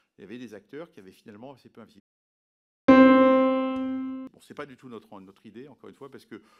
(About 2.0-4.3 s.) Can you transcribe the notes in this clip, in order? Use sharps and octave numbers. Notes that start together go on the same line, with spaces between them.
C4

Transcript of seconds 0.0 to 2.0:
il y avait des acteurs qui avaient finalement assez peu investi.